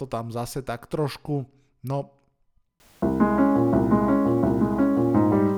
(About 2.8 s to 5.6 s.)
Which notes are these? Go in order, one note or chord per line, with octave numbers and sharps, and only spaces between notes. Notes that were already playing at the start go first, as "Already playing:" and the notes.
C2
G#3
C#4
A#2
C2
G#3
C#4
A#2
C2
G#3
C#4
A#2
G#2
G3